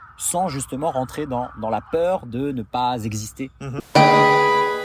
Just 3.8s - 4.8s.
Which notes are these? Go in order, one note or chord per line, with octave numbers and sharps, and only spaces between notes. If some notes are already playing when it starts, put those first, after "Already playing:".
D3 A3 A#3 G#4 B4 D#5 G5 B5